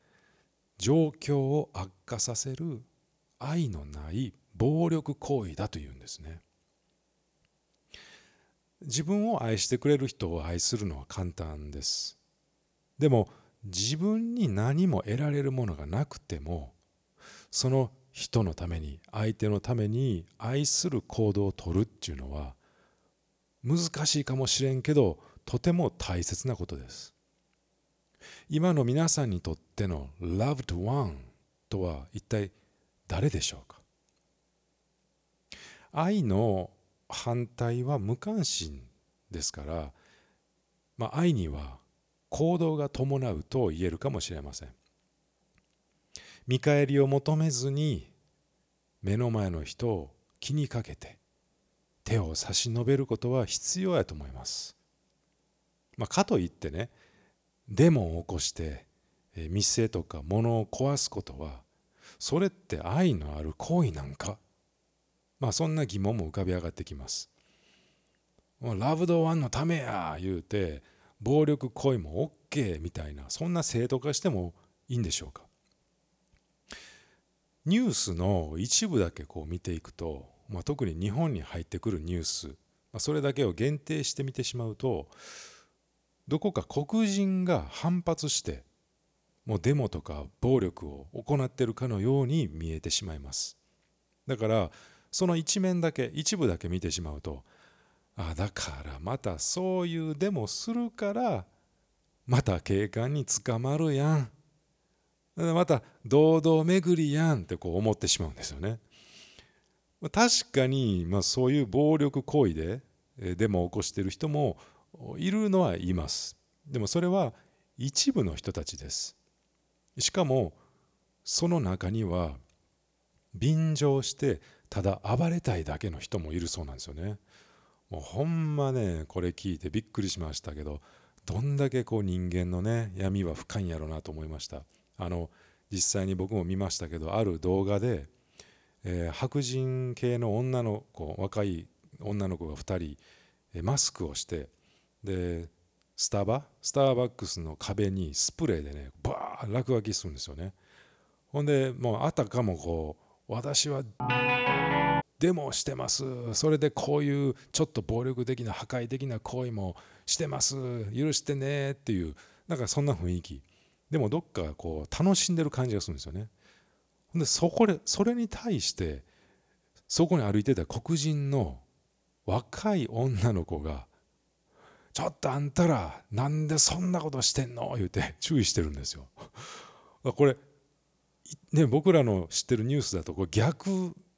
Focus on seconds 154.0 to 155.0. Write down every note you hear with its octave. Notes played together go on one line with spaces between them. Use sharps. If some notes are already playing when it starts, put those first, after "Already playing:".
Already playing: C#2 B2
B3
B3
C#2 C#3 E3 C#4
D4